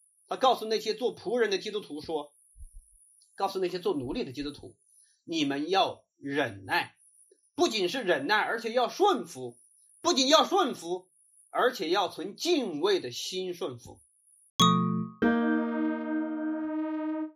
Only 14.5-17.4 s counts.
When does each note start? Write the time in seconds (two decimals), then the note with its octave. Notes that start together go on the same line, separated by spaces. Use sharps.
14.60 B2 F3 A3 C#6 D#6
15.22 A#3 D#4 G6